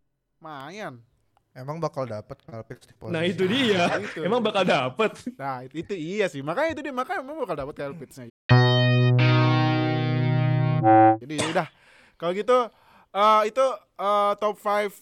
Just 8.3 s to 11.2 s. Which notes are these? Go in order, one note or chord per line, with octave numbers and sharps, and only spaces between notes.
B2 D#5
D#3
A2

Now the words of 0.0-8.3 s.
Mayan. Emang bakal dapat Kyle Pitts di posisi. nah itu dia Itu. emang bakal dapet Nah, itu, itu iya sih. Makanya itu dia makanya memang bakal dapat Kyle Pitts-nya.